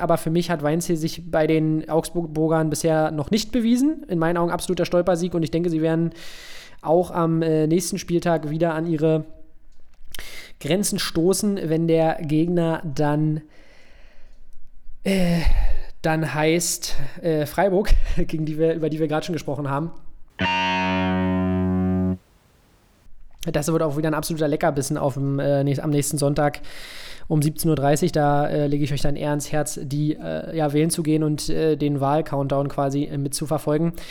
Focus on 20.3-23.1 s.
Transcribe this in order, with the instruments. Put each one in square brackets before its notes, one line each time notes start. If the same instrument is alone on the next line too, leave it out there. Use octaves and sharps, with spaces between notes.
[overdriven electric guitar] F#2 A#5